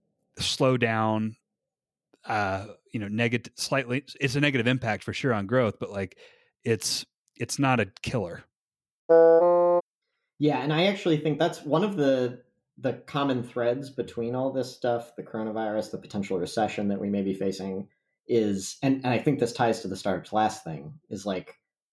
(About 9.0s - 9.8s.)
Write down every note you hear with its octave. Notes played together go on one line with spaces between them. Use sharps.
E3
F3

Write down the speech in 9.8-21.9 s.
yeah and i actually think that's one of the the common threads between all this stuff the coronavirus the potential recession that we may be facing is and, and i think this ties to the Startup to Last thing is like